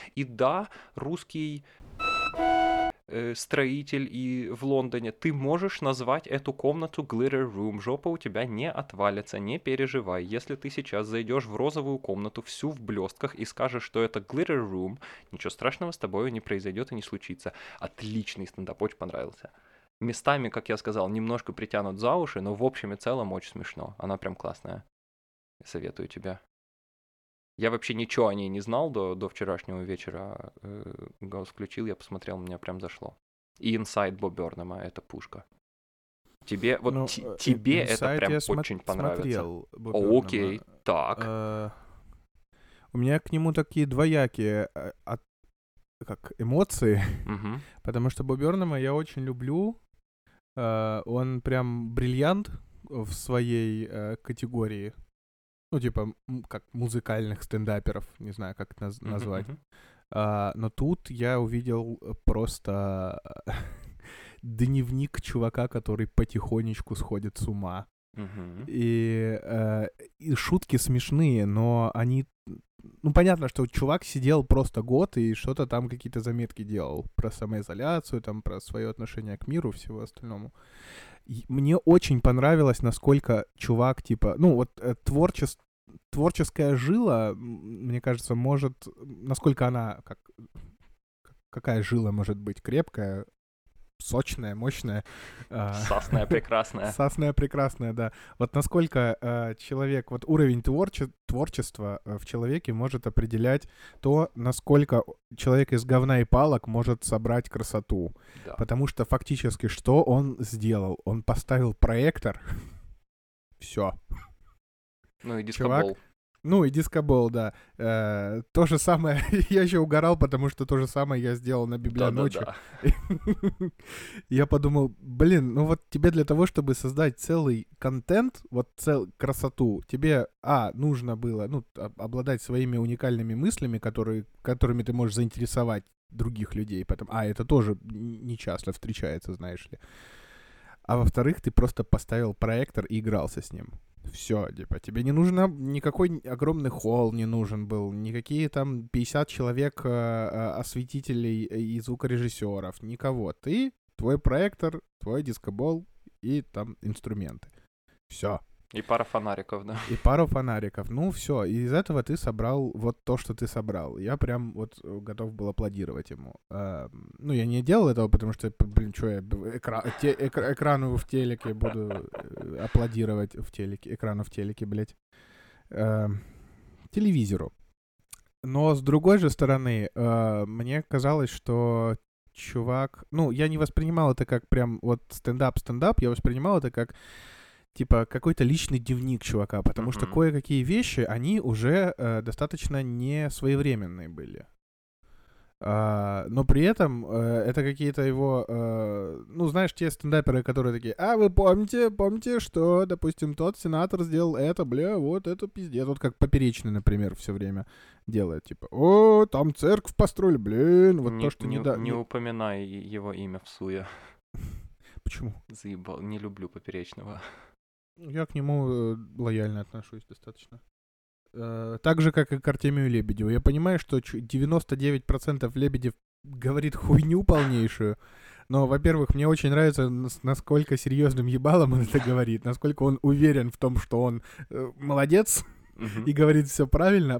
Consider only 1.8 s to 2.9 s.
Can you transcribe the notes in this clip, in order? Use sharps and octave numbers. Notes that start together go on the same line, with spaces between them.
E6
E4 F#5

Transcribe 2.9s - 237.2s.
Э, строитель и в Лондоне, ты можешь назвать эту комнату Glitter Room. Жопа у тебя не отвалится, не переживай. Если ты сейчас зайдешь в розовую комнату, всю в блестках, и скажешь, что это Glitter Room, ничего страшного с тобой не произойдет и не случится. Отличный стендап, очень понравился. Местами, как я сказал, немножко притянут за уши, но в общем и целом очень смешно. Она прям классная. Советую тебе. Я вообще ничего о ней не знал до, до вчерашнего вечера. Э, Гаус включил, я посмотрел, меня прям зашло. И инсайд Бо Бернема— это пушка. Тебе, вот ну, т- э, тебе это прям очень понравится. О, окей, так. Э, у меня к нему такие двоякие от, как эмоции, угу. потому что Бо Бернема я очень люблю. Он прям бриллиант в своей категории ну, типа, как музыкальных стендаперов, не знаю, как это наз- назвать. Uh-huh, А, но тут я увидел просто дневник чувака, который потихонечку сходит с ума. Uh-huh. И, э, и шутки смешные, но они... Ну, понятно, что чувак сидел просто год и что-то там какие-то заметки делал про самоизоляцию, там, про свое отношение к миру, всего остальному. И мне очень понравилось, насколько чувак, типа, ну, вот э, творчество, творческая жила, мне кажется, может, насколько она, как, какая жила может быть крепкая, сочная, мощная. А, Сасная, прекрасная. Сасная, прекрасная, да. Вот насколько э, человек, вот уровень творче, творчества э, в человеке может определять то, насколько человек из говна и палок может собрать красоту. Да. Потому что фактически что он сделал? Он поставил проектор. Все. Ну и дискобол. Чувак, ну и дискобол, да. Э, то же самое, я еще угорал, потому что то же самое я сделал на библионочи. Да, да, да. я подумал, блин, ну вот тебе для того, чтобы создать целый контент, вот цел красоту, тебе, а, нужно было, ну, обладать своими уникальными мыслями, которые, которыми ты можешь заинтересовать других людей. Потом, а, это тоже не часто встречается, знаешь ли. А во-вторых, ты просто поставил проектор и игрался с ним. Все, типа, тебе не нужно, никакой огромный холл не нужен был, никакие там 50 человек э, э, осветителей и звукорежиссеров, никого. Ты, твой проектор, твой дискобол и там инструменты. Все. И пара фонариков, да. И пару фонариков. Ну, все. И из этого ты собрал вот то, что ты собрал. Я прям вот готов был аплодировать ему. А, ну, я не делал этого, потому что, блин, что я экра... те... экра... экрану в телеке буду э, аплодировать в телеке. Экрану в телеке, блядь. А, телевизору. Но с другой же стороны, э, мне казалось, что чувак... Ну, я не воспринимал это как прям вот стендап-стендап, я воспринимал это как типа какой-то личный дневник чувака, потому mm-hmm. что кое-какие вещи, они уже э, достаточно не своевременные были. А, но при этом э, это какие-то его, э, ну, знаешь, те стендаперы, которые такие, а вы помните, помните, что, допустим, тот сенатор сделал это, бля, вот это пиздец. Вот как Поперечный, например, все время делает, типа, о, там церковь построили, блин, вот не, то, что не, не да... Не упоминай его имя в суе. Почему? Заебал, не люблю Поперечного. Я к нему э, лояльно отношусь достаточно. Э, так же, как и к Артемию Лебедеву. Я понимаю, что 99% Лебедев говорит хуйню полнейшую, но, во-первых, мне очень нравится, насколько серьезным ебалом он это говорит, насколько он уверен в том, что он э, молодец, и говорит все правильно.